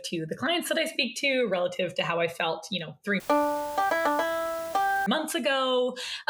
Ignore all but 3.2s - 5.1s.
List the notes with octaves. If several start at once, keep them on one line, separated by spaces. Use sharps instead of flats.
D4
G4
E4
D4
E4
G4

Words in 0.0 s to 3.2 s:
to the clients that I speak to, relative to how I felt, you know, three